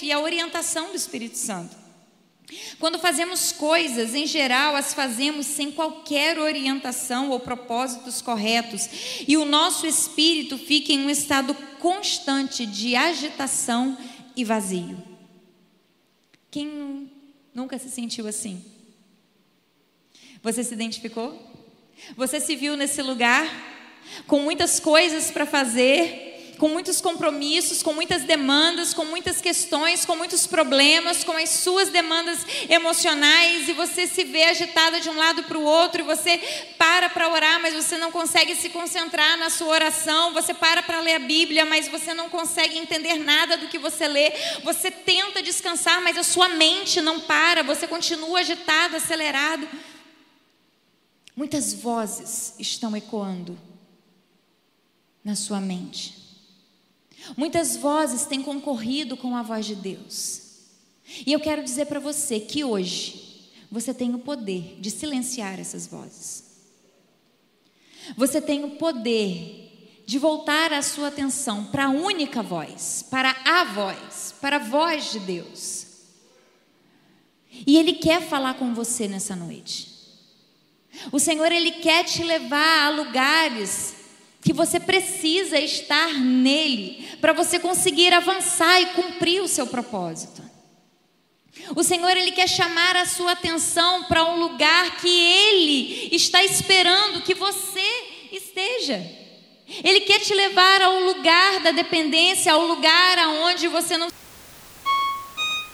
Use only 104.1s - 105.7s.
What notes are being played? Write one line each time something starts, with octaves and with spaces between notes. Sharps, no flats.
C#6
D#6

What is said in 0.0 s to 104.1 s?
e a orientação do Espírito Santo. Quando fazemos coisas, em geral, as fazemos sem qualquer orientação ou propósitos corretos, e o nosso espírito fica em um estado constante de agitação e vazio. Quem nunca se sentiu assim? Você se identificou? Você se viu nesse lugar com muitas coisas para fazer, com muitos compromissos, com muitas demandas, com muitas questões, com muitos problemas, com as suas demandas emocionais, e você se vê agitada de um lado para o outro, e você para para orar, mas você não consegue se concentrar na sua oração, você para para ler a Bíblia, mas você não consegue entender nada do que você lê, você tenta descansar, mas a sua mente não para, você continua agitado, acelerado. Muitas vozes estão ecoando na sua mente. Muitas vozes têm concorrido com a voz de Deus. E eu quero dizer para você que hoje você tem o poder de silenciar essas vozes. Você tem o poder de voltar a sua atenção para a única voz, para a voz, para a voz de Deus. E Ele quer falar com você nessa noite. O Senhor, Ele quer te levar a lugares que você precisa estar nele para você conseguir avançar e cumprir o seu propósito. O Senhor ele quer chamar a sua atenção para um lugar que ele está esperando que você esteja. Ele quer te levar ao lugar da dependência, ao lugar aonde você não